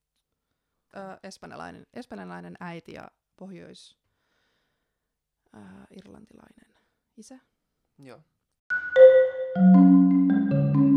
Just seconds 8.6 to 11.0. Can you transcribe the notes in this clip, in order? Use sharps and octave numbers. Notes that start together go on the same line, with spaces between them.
F#6
C5
F#3
C#4
C#4
G#3
D3
C#4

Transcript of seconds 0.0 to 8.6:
ö, espanjalainen, espanjalainen äiti ja pohjois ö, irlantilainen isä, joo.